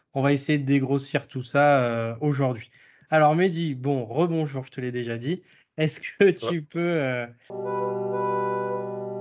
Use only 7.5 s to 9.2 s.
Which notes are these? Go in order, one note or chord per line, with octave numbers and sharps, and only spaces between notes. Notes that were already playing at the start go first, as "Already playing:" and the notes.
Already playing: B2 G3
B4
B4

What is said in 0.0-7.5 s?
on va essayer de dégrossir tout ça aujourd'hui. Alors Mehdi, bon, rebonjour, je te l'ai déjà dit. Est-ce que tu peux,